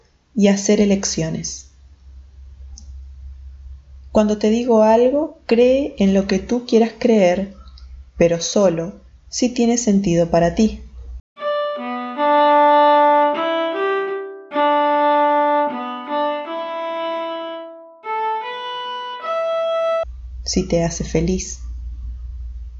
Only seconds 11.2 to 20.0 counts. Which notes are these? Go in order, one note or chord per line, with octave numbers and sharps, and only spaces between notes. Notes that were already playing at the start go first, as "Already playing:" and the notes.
D5
B3
D4
E4
G4
D4
B3
D4
E4
A4
B4
E5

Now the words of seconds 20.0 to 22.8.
si te hace feliz.